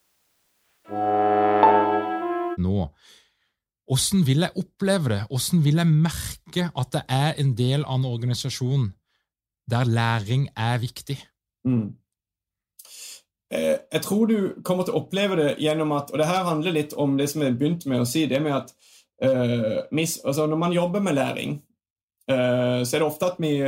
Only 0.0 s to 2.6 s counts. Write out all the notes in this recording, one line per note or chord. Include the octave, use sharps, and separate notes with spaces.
G#2 E4 F#5
A5
F4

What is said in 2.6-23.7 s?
nå. Hvordan vil jeg oppleve det? Hvordan vil jeg merke at det er en del av en organisasjon der læring er viktig? Mm. Eh, jeg tror du kommer til å oppleve det gjennom at Og det her handler litt om det som jeg begynte med å si. det med at uh, mis, altså Når man jobber med læring, uh, så er det ofte at vi,